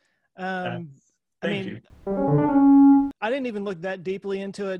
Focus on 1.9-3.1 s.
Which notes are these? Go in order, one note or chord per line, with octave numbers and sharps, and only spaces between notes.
G3
C#4
D3
D4
C#4